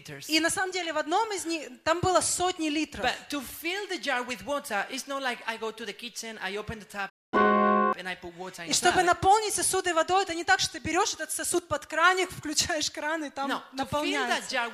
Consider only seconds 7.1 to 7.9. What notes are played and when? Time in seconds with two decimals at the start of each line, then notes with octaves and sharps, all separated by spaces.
7.33 G#3 F#4 C5 F#5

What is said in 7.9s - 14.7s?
И чтобы наполнить сосуды водой, это не так, что ты берешь этот сосуд под краник, включаешь кран и там No, наполняется.